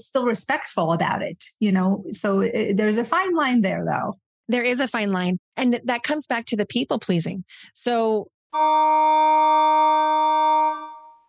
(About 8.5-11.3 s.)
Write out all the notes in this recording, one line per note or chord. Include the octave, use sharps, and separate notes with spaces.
D#4 D6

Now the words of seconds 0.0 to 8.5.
still respectful about it, you know? So it, there's a fine line there, though. There is a fine line. And that comes back to the people pleasing. So,